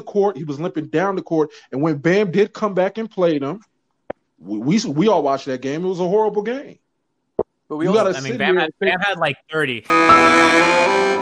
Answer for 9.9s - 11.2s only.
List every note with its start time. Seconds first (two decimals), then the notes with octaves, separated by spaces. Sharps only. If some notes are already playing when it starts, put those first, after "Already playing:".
Already playing: E3 D#6
10.09 E6
10.61 F3
10.87 G3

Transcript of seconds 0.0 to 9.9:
court. He was limping down the court. And when Bam did come back and play them, we we, we all watched that game. It was a horrible game. But we also, I mean, Bam had, Bam had like thirty,